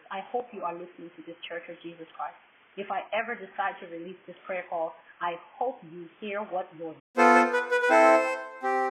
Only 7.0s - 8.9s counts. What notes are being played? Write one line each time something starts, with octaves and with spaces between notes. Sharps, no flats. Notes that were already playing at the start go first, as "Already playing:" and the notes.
B3 F4 A4 C5
C5
B4
B4
B4
C4 E4 A4 C5
C4 G4